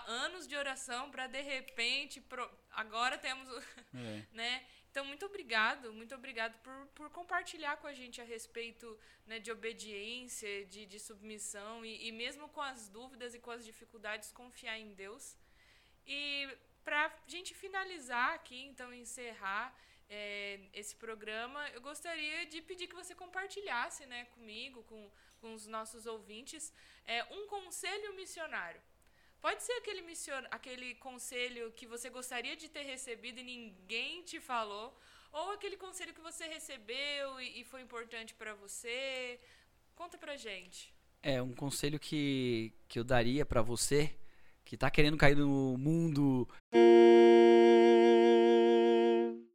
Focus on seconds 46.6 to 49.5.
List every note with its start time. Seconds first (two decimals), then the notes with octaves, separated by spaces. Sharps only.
46.74 A#3 F4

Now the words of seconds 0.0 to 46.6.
anos de oração para de repente, pro, agora temos, é. né, então, muito obrigado, muito obrigado por, por compartilhar com a gente a respeito né, de obediência, de, de submissão e, e mesmo com as dúvidas e com as dificuldades, confiar em Deus. E para gente finalizar aqui, então encerrar é, esse programa, eu gostaria de pedir que você compartilhasse né, comigo, com, com os nossos ouvintes, é, um conselho missionário. Pode ser aquele, mission, aquele conselho que você gostaria de ter recebido e ninguém te falou, ou aquele conselho que você recebeu e, e foi importante para você. Conta pra gente. É, um conselho que, que eu daria para você que está querendo cair no mundo